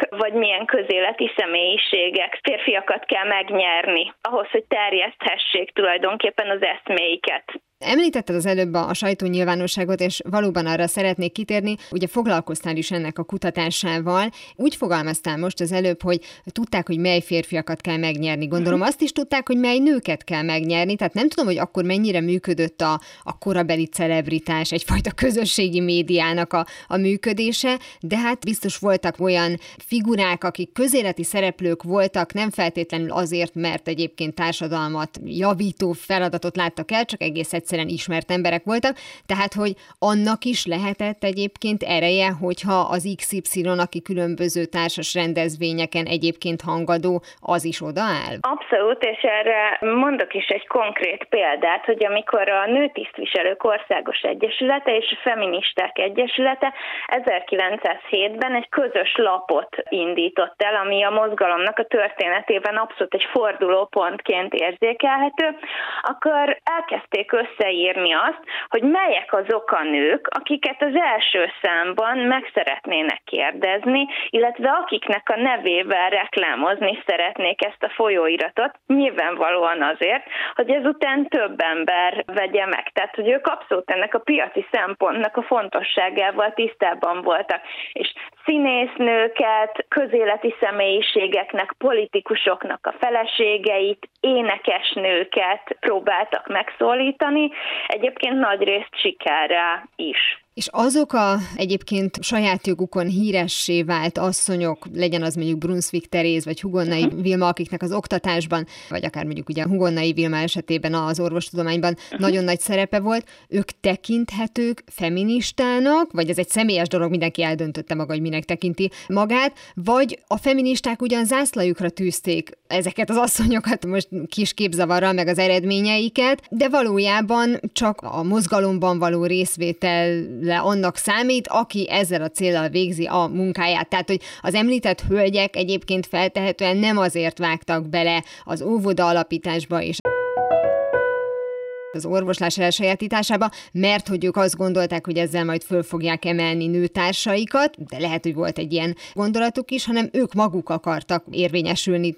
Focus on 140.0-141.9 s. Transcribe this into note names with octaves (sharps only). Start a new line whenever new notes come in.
B4
F#5
E5
C#5
B4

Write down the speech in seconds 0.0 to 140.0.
vagy milyen közéleti személyiségek férfiakat kell megnyerni ahhoz, hogy terjeszthessék tulajdonképpen az eszméiket. Említetted az előbb a sajtónyilvánosságot, és valóban arra szeretnék kitérni, ugye foglalkoztál is ennek a kutatásával. Úgy fogalmaztál most az előbb, hogy tudták, hogy mely férfiakat kell megnyerni. Gondolom azt is tudták, hogy mely nőket kell megnyerni, tehát nem tudom, hogy akkor mennyire működött a, a korabeli celebritás, egyfajta közösségi médiának a, a működése, de hát biztos voltak olyan figurák, akik közéleti szereplők voltak, nem feltétlenül azért, mert egyébként társadalmat javító feladatot láttak el, csak egész egyszerűen ismert emberek voltak, tehát hogy annak is lehetett egyébként ereje, hogyha az XY, aki különböző társas rendezvényeken egyébként hangadó, az is odaáll? Abszolút, és erre mondok is egy konkrét példát, hogy amikor a Nőtisztviselők Országos Egyesülete és a Feministák Egyesülete 1907-ben egy közös lapot indított el, ami a mozgalomnak a történetében abszolút egy fordulópontként érzékelhető, akkor elkezdték összeírni azt, hogy melyek azok a nők, akiket az első számban meg szeretnének kérdezni, illetve akiknek a nevével reklámozni szeretnék ezt a folyóiratot, nyilvánvalóan azért, hogy ezután több ember vegye meg. Tehát, hogy ők abszolút ennek a piaci szempontnak a fontosságával tisztában voltak. És színésznőket, közéleti személyiségeknek, politikusoknak a feleségeit, énekesnőket próbáltak megszólítani, egyébként nagy részt sikerrel is. És azok a egyébként saját jogukon híressé vált asszonyok, legyen az mondjuk Brunswick Teréz, vagy Hugonnai uh-huh. Vilma, akiknek az oktatásban, vagy akár mondjuk ugye Hugonnai Vilma esetében az orvostudományban uh-huh. nagyon nagy szerepe volt, ők tekinthetők feministának, vagy ez egy személyes dolog, mindenki eldöntötte maga, hogy minek tekinti magát, vagy a feministák ugyan zászlajukra tűzték ezeket az asszonyokat, most kis képzavarral, meg az eredményeiket, de valójában csak a mozgalomban való részvétel le annak számít, aki ezzel a célral végzi a munkáját. Tehát, hogy az említett hölgyek egyébként feltehetően nem azért vágtak bele az óvoda alapításba és